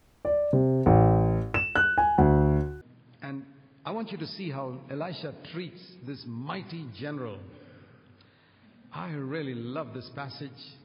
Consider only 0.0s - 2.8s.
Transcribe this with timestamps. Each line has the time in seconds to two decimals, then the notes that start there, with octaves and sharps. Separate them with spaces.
0.25 D5
0.53 C3
0.86 A1
1.54 E7
1.75 F#6
1.98 G#5
2.18 D2